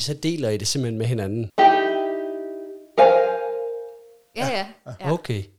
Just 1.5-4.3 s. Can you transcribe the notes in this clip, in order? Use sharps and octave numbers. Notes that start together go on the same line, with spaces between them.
D#4 E4 G4
A#4 C5 F5 G#5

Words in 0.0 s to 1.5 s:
I, så deler I det simpelthen med hinanden?